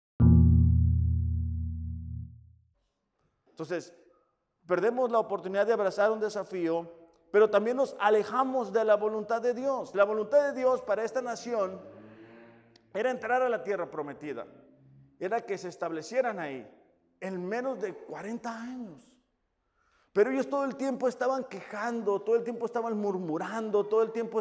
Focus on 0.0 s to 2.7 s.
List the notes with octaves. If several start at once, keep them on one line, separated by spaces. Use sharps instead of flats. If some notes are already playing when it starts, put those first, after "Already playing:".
E2 A#2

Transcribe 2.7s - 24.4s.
Entonces, perdemos la oportunidad de abrazar un desafío, pero también nos alejamos de la voluntad de Dios. La voluntad de Dios para esta nación era entrar a la tierra prometida, era que se establecieran ahí en menos de 40 años. Pero ellos todo el tiempo estaban quejando, todo el tiempo estaban murmurando, todo el tiempo